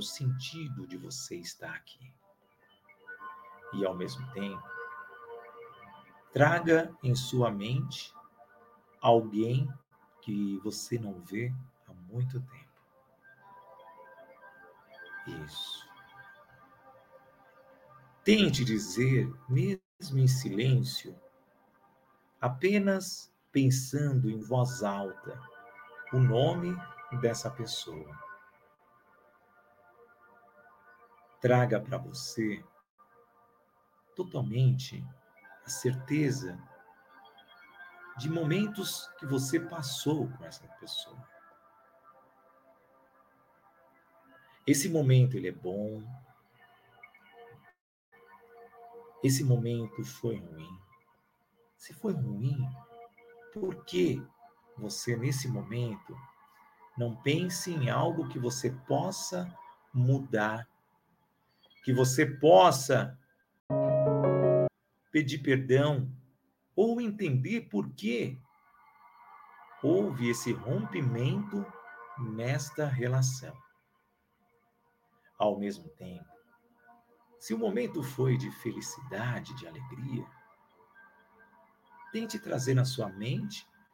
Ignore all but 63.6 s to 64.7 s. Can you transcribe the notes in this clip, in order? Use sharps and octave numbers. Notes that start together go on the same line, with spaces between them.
C#3 D#5
C#3 D#5
C#3 A4
F#3 C#5
F#3 D#5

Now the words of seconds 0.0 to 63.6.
sentido de você estar aqui. E ao mesmo tempo, traga em sua mente alguém que você não vê há muito tempo. Isso. Tente dizer, mesmo em silêncio, apenas pensando em voz alta, o nome dessa pessoa. Traga para você totalmente a certeza de momentos que você passou com essa pessoa. Esse momento ele é bom. Esse momento foi ruim. Se foi ruim, por que você nesse momento não pense em algo que você possa mudar, que você possa